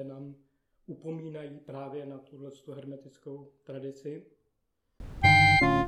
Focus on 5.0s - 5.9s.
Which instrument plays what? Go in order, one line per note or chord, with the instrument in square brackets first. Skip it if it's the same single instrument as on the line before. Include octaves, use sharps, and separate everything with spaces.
[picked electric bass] G2 D3 D#3 [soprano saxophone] G5 [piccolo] C7
[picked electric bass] D1 D2 C#4 [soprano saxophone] F4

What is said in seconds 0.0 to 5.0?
nám upomínají právě na tuhle hermetickou tradici.